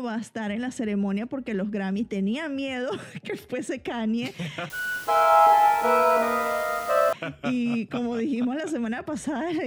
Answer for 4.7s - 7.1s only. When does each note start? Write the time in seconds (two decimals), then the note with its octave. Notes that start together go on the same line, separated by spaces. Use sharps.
4.73 F#6
5.08 A#4 E5 F5 G#5 C6 E6
5.52 A#4 A5
5.83 A#3 A#4 B4 E5
6.21 D#5 F5
6.89 C5 D5 E5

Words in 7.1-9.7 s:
Y como dijimos la semana pasada,